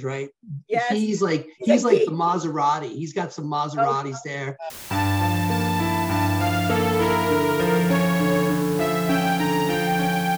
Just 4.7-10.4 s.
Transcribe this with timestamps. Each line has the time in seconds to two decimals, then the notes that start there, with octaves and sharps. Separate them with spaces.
4.90 G2 A5
5.20 F3
5.50 A#3 A5
5.80 E4
6.09 G2 A5
6.40 F3 F5
6.69 A#3 A4
6.99 E4 A#4
7.30 D3
7.59 F3
7.90 C#4 C#5
8.20 D3
8.49 D3
8.79 F3 E5
9.09 C#4 G5
9.39 D3 A#5
9.69 F3 G5
9.99 C#4